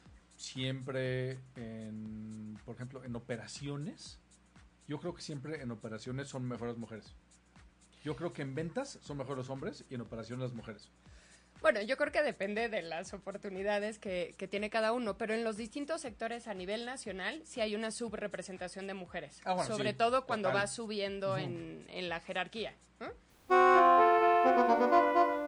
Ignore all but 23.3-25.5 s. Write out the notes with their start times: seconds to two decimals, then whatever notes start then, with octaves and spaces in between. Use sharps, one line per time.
23.50 C4 F#4
23.75 F4
23.98 A4
24.21 F4
24.45 C4 F#4
24.56 B3
24.68 A#3 D4
24.80 B3
24.92 F4 B4
25.15 D4 F4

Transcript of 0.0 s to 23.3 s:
siempre, en, por ejemplo, en operaciones, yo creo que siempre en operaciones son mejores mujeres. Yo creo que en ventas son mejores los hombres y en operaciones las mujeres. Bueno, yo creo que depende de las oportunidades que, que tiene cada uno, pero en los distintos sectores a nivel nacional sí hay una subrepresentación de mujeres, Ah, bueno, sobre sí, todo cuando total. va subiendo en, en la jerarquía.